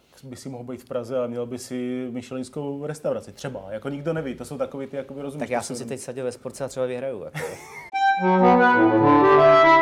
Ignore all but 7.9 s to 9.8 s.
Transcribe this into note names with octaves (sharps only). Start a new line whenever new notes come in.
G5
F#3
B3
B4
A2
A2
D3
G4
E5
E4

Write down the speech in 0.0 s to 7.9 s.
by si mohl být v Praze a měl by si myšelinskou restauraci. Třeba, jako nikdo neví, to jsou takový ty, jakoby rozumíš. Tak já jsem si teď sadil ve sportce a třeba vyhraju. Jako.